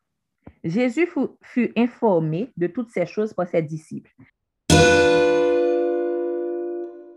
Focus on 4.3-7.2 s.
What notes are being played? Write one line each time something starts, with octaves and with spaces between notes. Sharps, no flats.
D4 F4 B4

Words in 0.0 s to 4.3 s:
Jésus fut, informé de toutes ces choses par ses disciples.